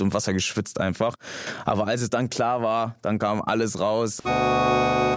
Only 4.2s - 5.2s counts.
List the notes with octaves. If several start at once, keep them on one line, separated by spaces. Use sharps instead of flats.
D2 B2 F#4 C#6 D#6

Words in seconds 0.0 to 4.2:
und Wasser geschwitzt einfach. Aber als es dann klar war, dann kam alles raus.